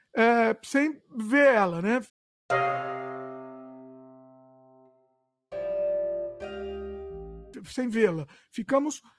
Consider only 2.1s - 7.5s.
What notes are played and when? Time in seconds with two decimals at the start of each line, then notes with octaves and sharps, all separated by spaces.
2.50 C3 C#5 D#5 F5
5.52 D1 F3 G3 E4
6.40 C#2 G4 D#5 F5
7.10 A1